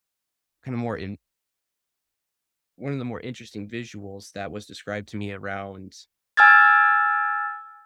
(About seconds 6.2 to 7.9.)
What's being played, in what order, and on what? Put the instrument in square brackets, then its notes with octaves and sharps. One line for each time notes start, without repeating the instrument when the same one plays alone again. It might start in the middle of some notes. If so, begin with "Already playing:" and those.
[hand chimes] G#5 E6 F6 G#6 A6